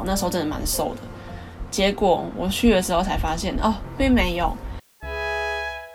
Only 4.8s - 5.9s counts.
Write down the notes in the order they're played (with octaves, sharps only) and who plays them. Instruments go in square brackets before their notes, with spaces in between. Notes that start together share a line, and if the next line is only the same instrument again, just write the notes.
[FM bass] C#2 [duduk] G#4 [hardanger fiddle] B4 E5 [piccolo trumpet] G#5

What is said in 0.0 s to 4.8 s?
那时候真的蛮瘦的。结果我去的时候才发现哦，并没有。